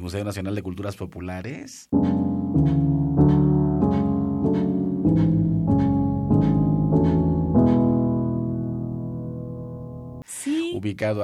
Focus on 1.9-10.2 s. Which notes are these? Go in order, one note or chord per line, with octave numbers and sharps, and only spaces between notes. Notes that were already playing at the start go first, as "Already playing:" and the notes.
F#2 C#3 G#3 B3 D4
D2 C#3 E3
D2 D3 F#3
F#2 C#3 G#3 C#4
C#3 F#3 A3 D4
A1 G#2 E3 G#3
F#1 F#2 C#3 G#3 C#4
G#1 F#2 D3 G#3 C#4
E2 D3 A3 C#4 F#4
B2 G#3 B3 E4